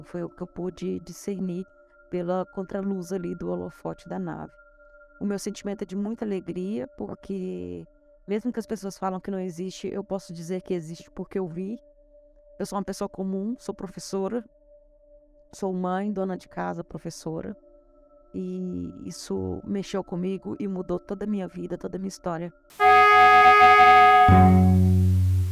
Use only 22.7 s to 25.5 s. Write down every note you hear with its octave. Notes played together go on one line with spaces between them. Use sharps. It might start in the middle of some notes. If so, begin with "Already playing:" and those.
G#4 F#5
F#2 F#3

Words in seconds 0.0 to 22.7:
Foi o que eu pude discernir pela contraluz ali do holofote da nave. O meu sentimento é de muita alegria, porque mesmo que as pessoas falam que não existe, eu posso dizer que existe porque eu vi. Eu sou uma pessoa comum, sou professora, sou mãe, dona de casa, professora. E isso mexeu comigo e mudou toda a minha vida, toda a minha história